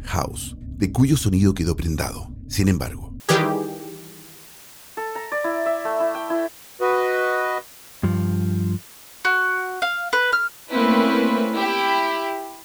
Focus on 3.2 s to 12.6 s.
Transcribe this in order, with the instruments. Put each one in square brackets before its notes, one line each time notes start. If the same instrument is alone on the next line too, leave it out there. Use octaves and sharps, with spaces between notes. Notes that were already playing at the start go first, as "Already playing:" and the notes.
[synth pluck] D#3 E3 G3 G4 G#4
[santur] A4
A#5
D5
E4
E5
A3
E4
G5
E4
[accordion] F#4 B4 D#5
[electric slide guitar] G2 F3
[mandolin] F#4
F5
B4
F6
[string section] A3 A#3 C4 C#4 E4 B4
E4 G4